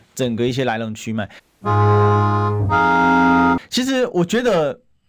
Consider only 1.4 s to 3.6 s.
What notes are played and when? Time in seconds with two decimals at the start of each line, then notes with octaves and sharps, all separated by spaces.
1.64 G#2 G#3 F4 G#4
2.69 F2 D#4 G#4 F5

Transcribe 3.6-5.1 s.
其实我觉得。